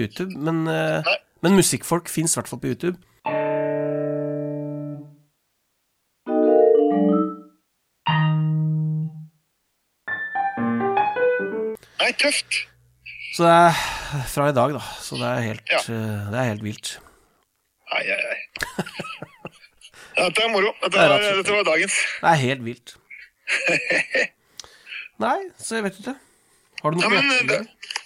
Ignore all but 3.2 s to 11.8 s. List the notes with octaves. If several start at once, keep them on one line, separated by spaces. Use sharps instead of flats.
D3 D#5 A5
B3 D#4 F#4 A4 D#5 G5
F#4 A4 A#4 D#5 F5
A4 A#4
D4 F5
F#3 G#3 D4 A4 D5
D#4 E6
D#3 A#5
A6
G5
A#2
G4
G#5
B4
G3
A3